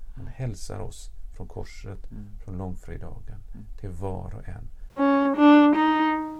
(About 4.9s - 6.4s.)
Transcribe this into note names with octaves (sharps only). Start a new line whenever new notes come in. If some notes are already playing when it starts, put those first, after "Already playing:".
C#4
D4
D#4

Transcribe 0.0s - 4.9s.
Han hälsar oss från korset, Mm. från långfredagen, Mm. till var och en.